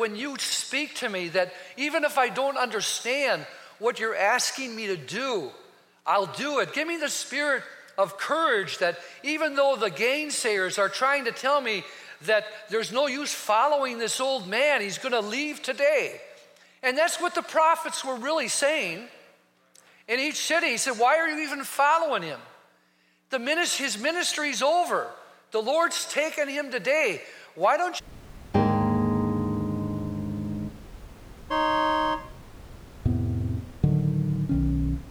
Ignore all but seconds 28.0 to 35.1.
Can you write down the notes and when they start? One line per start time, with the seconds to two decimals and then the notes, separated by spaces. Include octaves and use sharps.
28.54 D#2 G#2 D3 G#3 A#3 G5
31.50 D#4 C#5 C6
33.05 F2 A2 C3 B3
33.84 A2 D3 D#3 F#3
34.49 B1 D#3 C#4